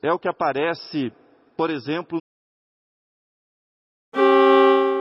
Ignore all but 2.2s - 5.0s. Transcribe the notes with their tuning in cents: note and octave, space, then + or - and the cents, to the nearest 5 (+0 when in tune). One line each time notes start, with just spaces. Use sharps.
C#4 -40 G4 +0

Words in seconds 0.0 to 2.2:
É o que aparece, por exemplo,